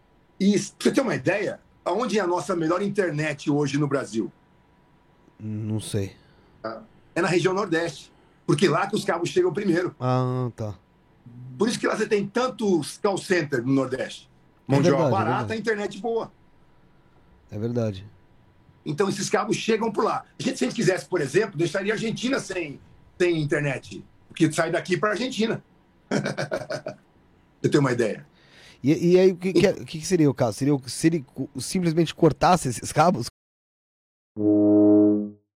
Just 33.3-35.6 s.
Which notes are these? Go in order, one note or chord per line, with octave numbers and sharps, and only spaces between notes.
G#2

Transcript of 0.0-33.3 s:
E pra você ter uma ideia, aonde é a nossa melhor internet hoje no Brasil? Não sei. É na região Nordeste. Porque lá que os cabos chegam primeiro. Ah, tá. Por isso que lá você tem tantos call center no Nordeste. Mão é de obra barata, é internet boa. É verdade. Então esses cabos chegam por lá. A gente, se a gente quisesse, por exemplo, deixaria a Argentina sem, sem internet. Porque sai daqui para a Argentina. Você tem uma ideia. E, e aí, o que, que, é, que, seria o caso? Seria se ele simplesmente cortasse esses cabos?